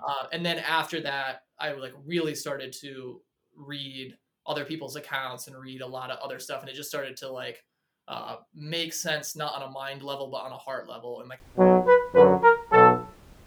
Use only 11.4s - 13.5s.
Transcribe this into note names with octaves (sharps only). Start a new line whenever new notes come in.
B1 B2 F#3
B4
F#2 D3 F#3 B4
A#4
B1 B2 F#3 A4